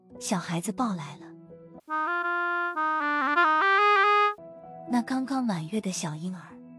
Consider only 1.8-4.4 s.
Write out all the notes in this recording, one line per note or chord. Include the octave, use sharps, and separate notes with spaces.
D#4
F4
F4
D#4
D4
C4
D4
F4
D#4
G4
G#4
G4
G#4